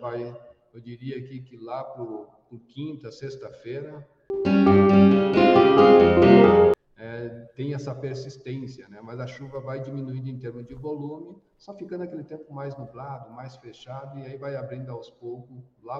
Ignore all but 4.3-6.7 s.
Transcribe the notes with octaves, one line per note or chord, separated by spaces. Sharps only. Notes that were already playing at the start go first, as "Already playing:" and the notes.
Already playing: G4
G3 C#4
G2 G4
G3 C#4
C#3
G#3 C4 F4
C#3 G4
G#3 C4 F4 G#4
F2
F4
C3 G3 A#3 G4
A#4
F2 G#4